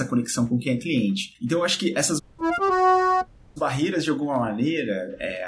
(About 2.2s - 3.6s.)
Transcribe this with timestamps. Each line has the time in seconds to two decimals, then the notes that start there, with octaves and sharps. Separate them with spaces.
2.41 E4
2.51 F5
2.60 G4
2.69 F#4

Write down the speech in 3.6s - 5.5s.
barreiras de alguma maneira, é,